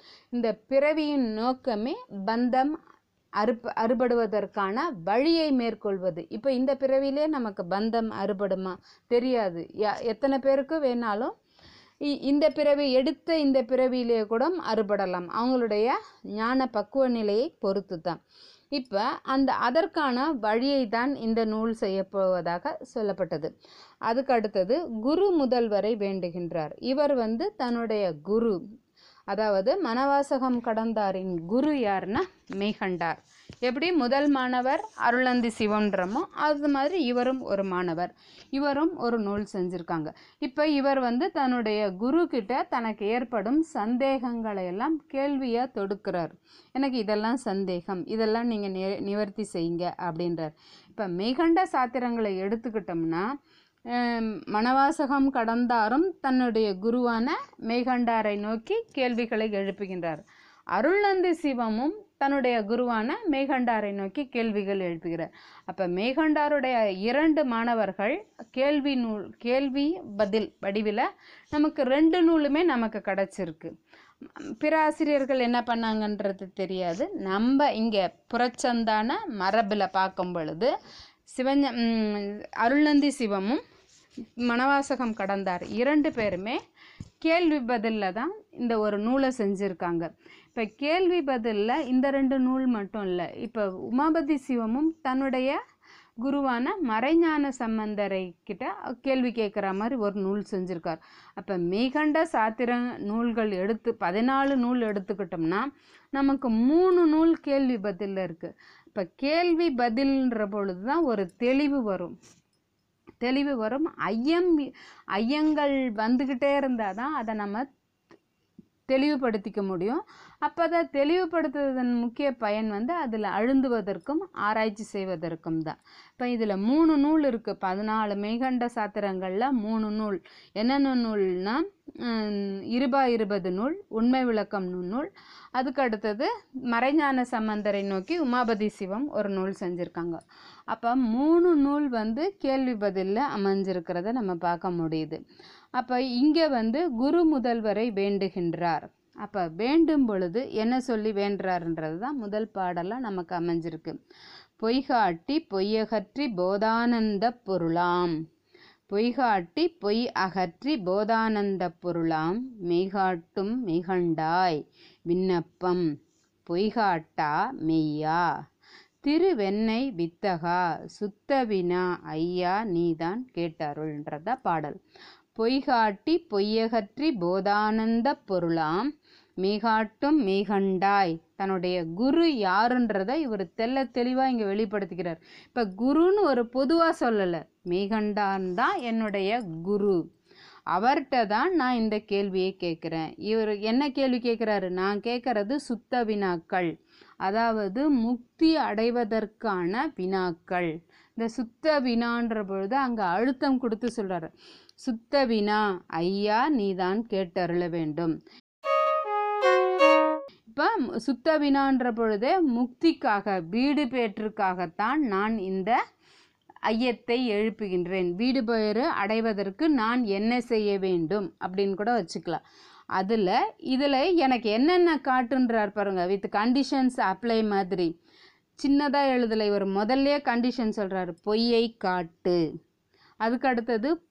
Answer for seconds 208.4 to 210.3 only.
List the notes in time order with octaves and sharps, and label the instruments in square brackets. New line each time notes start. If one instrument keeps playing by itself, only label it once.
[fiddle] C#5 [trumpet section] D#5
[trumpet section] G#4
[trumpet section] F#4 [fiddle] C5
[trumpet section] D#4 [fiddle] C#5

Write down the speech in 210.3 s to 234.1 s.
இப்போ சுத்த வினான்ற பொழுதே முக்திக்காக வீடு பேற்றுக்காகத்தான் நான் இந்த ஐயத்தை எழுப்புகின்றேன். வீடு பெயர் அடைவதற்கு நான் என்ன செய்ய வேண்டும் அப்படின்னு கூட வச்சுக்கலாம். அதில் இதில் எனக்கு என்னென்ன காட்டுன்றார் பாருங்கள் வித் கண்டிஷன்ஸ் அப்ளை மாதிரி. சின்னதாக எழுதலை இவர் முதல்ல கண்டிஷன் சொல்கிறார் பொய்யை காட்டு. அதுக்கு அடுத்தது